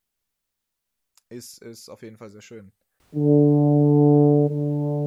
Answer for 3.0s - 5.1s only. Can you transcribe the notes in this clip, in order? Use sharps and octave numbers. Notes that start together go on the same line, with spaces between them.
D3
D3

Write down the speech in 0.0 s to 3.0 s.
Ist, ist auf jeden Fall sehr schön.